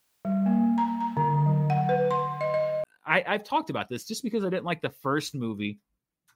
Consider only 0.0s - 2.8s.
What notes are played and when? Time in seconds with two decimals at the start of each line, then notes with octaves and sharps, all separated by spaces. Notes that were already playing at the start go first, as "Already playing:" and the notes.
0.25 G3
0.46 A#3
0.78 A#5
1.01 A#5
1.17 D3
1.46 F#3
1.70 F#5
1.89 B4
2.11 C6
2.41 D#5
2.54 D#5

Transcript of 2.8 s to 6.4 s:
I, I've talked about this just because I didn't like the first movie